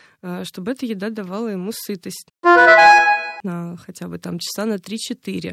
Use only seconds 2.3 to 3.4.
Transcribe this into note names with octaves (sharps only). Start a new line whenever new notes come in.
F4
B4
E5
G#5